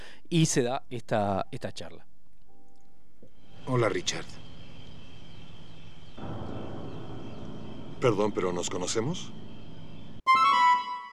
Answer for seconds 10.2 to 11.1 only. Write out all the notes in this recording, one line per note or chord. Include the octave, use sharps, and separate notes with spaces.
C6
E6
C#6
B5